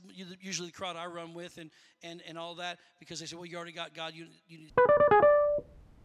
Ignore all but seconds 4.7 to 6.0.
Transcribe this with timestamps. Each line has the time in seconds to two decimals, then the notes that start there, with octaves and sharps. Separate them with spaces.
4.77 B4
4.89 D5
5.00 D5
5.11 G#4
5.22 D5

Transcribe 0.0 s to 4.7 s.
usually the crowd I run with and, and, and all that because they say, well, you already got God, you, you need